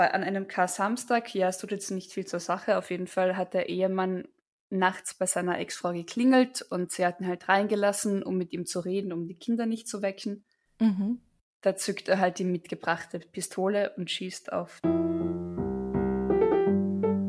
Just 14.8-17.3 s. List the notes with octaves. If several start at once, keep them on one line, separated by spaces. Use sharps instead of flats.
F2 E4
F2
C2
C2
F3 G4
A4
G4
G2
G2 A4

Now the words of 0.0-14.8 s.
war an einem Kar-Samstag, ja, es tut jetzt nicht viel zur Sache, auf jeden Fall hat der Ehemann nachts bei seiner Ex-Frau geklingelt und sie hat ihn halt reingelassen, um mit ihm zu reden, um die Kinder nicht zu wecken. Mhm. Da zückt er halt die mitgebrachte Pistole und schießt auf